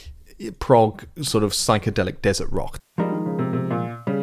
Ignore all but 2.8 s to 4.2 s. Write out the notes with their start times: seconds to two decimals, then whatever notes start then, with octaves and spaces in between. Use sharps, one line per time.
2.98 F3 G3 G#3 D#4 A#4
3.12 D#3
3.26 C#3
3.39 C3
3.53 C3
3.71 A#2
4.07 C#3 G3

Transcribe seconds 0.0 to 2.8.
prog sort of psychedelic desert rock.